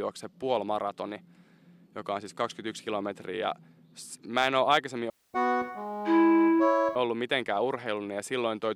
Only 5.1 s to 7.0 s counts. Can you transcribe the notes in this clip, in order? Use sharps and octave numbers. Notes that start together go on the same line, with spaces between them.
B3 F#4 F#5
G#3
E4
E4 C#5